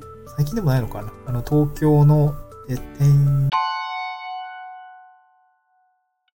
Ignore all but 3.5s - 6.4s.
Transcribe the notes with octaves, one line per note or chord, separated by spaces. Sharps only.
F#5 A5 C6